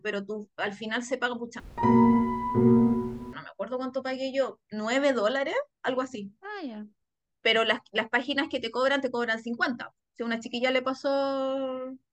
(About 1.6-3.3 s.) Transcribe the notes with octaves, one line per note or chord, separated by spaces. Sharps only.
A#5
B2 A#3 B5
B2 A#3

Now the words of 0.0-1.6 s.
pero tú al final se paga, pucha,